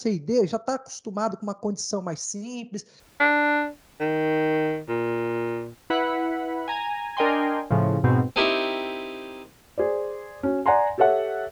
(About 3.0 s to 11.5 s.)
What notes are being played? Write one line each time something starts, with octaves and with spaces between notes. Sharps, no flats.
D4
D#3
A#2
E4 B4 F#5 B5
G#5 A#5
D4 A#4 D#5 G5 G#5 C6
A2 C#3 F3
G#2 B2 C4
C4 D#4 E4 G4 A#4 E5
G#4 C5 D5
C#4 F#4
D5 F#5 G#5 A#5 C6
G4 A4 C#5 E5 F#5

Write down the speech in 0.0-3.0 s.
C e D já está acostumado com uma condição mais simples,